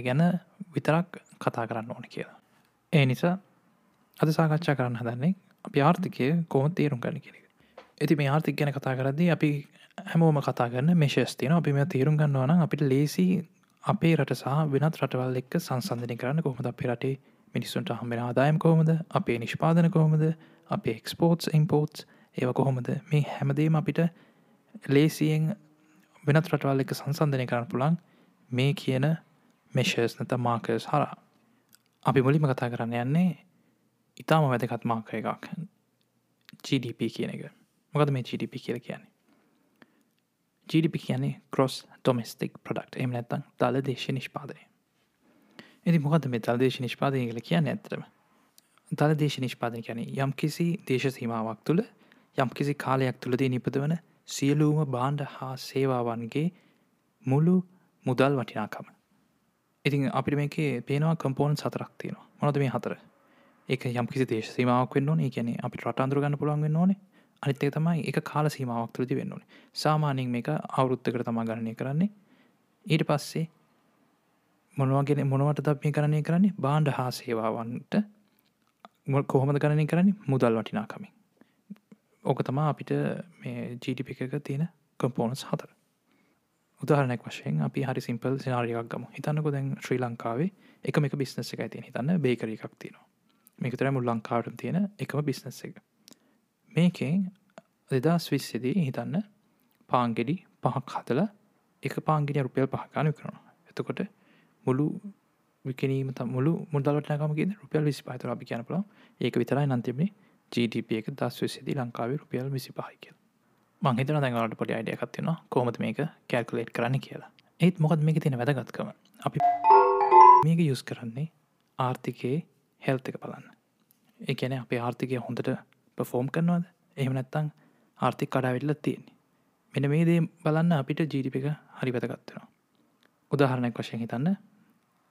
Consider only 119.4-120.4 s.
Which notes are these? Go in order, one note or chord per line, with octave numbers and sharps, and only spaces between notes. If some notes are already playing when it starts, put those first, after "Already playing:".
Already playing: D4 F5
A5
G4 B4 A#5
G#5
F#4 A5
B5